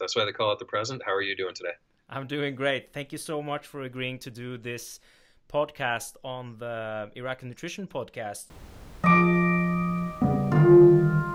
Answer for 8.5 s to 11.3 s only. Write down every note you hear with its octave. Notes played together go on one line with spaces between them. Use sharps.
F3 D#5 D6
C#3 G3 B3
D3 D#3 G3 F4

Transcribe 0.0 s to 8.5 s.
That's why they call it the present. How are you doing today? I'm doing great. Thank you so much for agreeing to do this podcast on the Iraqi Nutrition Podcast.